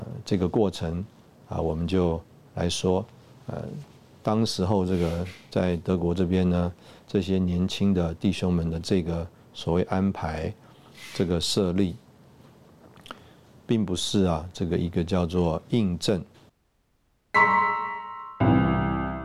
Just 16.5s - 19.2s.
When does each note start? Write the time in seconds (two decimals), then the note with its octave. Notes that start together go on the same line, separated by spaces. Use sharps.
17.34 A#5 C6 C#6 E6 B6
18.40 C2 E3